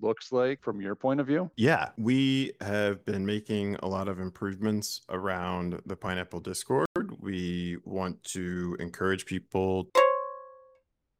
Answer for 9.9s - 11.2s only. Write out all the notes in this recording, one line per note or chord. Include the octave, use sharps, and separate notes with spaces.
C5 C#5